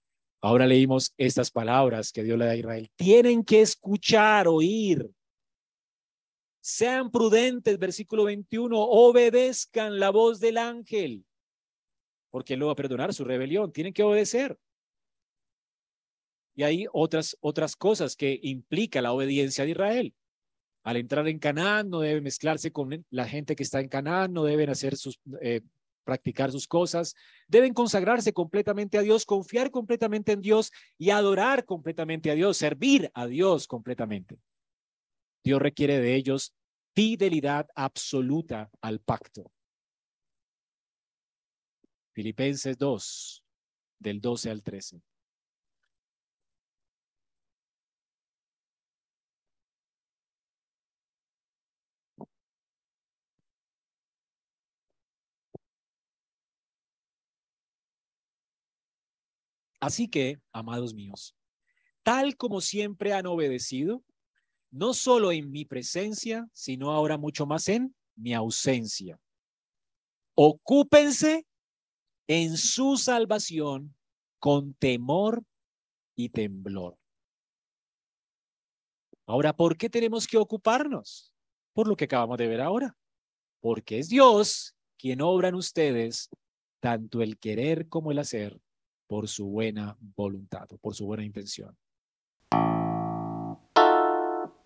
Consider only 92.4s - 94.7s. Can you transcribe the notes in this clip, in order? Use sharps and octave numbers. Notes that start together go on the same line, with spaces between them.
A1
D#4 F4 F#4 A4 E5